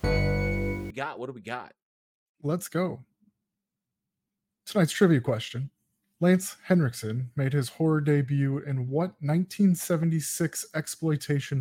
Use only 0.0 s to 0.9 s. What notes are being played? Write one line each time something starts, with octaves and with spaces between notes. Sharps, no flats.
G1 B4 C#7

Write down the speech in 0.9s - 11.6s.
got? What do we got? Let's go. Tonight's trivia question. Lance Henriksen made his horror debut in what 1976 exploitation